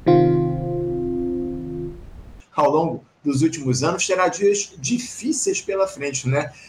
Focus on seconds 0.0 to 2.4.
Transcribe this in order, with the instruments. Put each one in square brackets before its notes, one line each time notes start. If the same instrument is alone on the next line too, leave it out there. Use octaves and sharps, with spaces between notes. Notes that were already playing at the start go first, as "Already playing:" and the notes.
[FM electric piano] C3 D#3 C4 F4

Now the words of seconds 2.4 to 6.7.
ao longo dos últimos anos, terá dias difíceis pela frente, né?